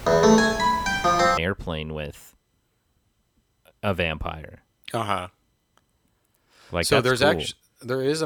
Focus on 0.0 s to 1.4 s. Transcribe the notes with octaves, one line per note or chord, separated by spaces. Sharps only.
E2
A3
G#5
B5
G5
F3
C4